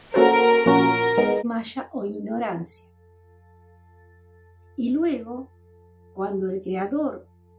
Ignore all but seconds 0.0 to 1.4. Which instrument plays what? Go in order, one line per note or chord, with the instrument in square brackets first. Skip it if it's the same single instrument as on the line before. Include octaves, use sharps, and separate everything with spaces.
[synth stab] A#3 C#4 F#4 A4 C5 [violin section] A#4
[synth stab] A#2 F3 A#3 C#4 F#4 [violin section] A#4
[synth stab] G#3 B3 D#4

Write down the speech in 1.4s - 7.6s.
Maya o ignorancia. Y luego, cuando el creador